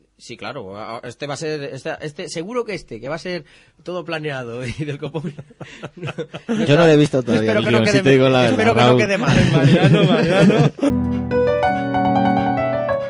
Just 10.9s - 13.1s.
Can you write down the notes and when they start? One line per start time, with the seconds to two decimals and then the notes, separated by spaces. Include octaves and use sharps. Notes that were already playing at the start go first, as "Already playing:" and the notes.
Already playing: E2 B2 G3 B3
11.31 B4
11.47 D5
11.63 B2 G3 A#3 C#4 F#5
11.94 F#5
12.05 F#5
12.16 G5
12.25 F#5
12.37 G5
12.46 F#5
12.57 E5
12.73 D5
12.89 C#5